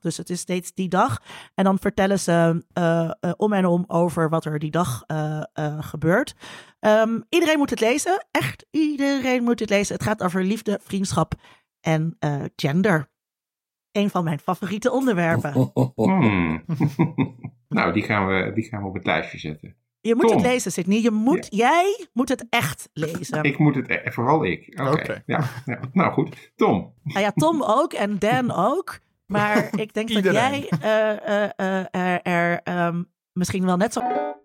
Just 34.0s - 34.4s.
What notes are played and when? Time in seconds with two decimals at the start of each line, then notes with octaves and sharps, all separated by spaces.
34.01 B3
34.05 D#4
34.10 G#4
34.15 D4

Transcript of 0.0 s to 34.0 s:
Dus het is steeds die dag. En dan vertellen ze eh, eh, om en om over wat er die dag eh, eh, gebeurt. Ehm, iedereen moet het lezen. Echt, iedereen moet het lezen. Het gaat over liefde, vriendschap en eh, gender. Een van mijn favoriete onderwerpen. Hmm. nou, die gaan, we, die gaan we op het lijstje zetten. Je moet Tom. het lezen, Sydney. Je moet, Jij moet het echt lezen. Ik moet het, e- vooral ik. Oké. Ja, ja. Nou goed, Tom. Nou ja, Tom ook en Dan ook. Maar ik denk dat jij eh, eh, eh, er, er ehm, misschien wel net zo